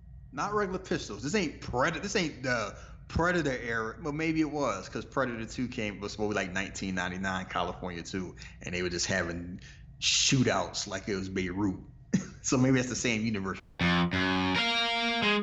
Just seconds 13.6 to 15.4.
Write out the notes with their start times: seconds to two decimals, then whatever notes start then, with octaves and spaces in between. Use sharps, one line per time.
13.81 F2
14.13 F#2
14.56 A#4 F5
15.22 G#3